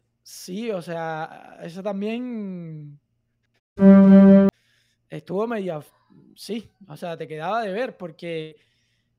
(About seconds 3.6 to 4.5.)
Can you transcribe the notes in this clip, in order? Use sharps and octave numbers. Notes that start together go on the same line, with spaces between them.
G3
G3